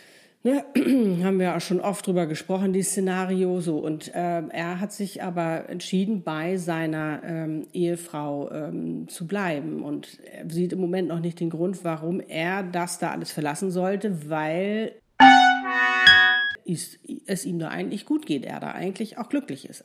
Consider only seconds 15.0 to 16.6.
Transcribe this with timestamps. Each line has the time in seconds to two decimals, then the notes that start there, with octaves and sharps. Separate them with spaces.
15.20 C4 F#5 G5
15.64 B3 F#4
16.07 G#6